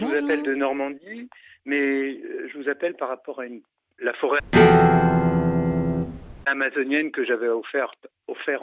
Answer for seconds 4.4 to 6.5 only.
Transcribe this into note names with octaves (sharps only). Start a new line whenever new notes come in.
E2 C3 F3 F#4 A4 G5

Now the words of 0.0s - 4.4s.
je vous appelle de Normandie, mais euh, je vous appelle par rapport à une la forêt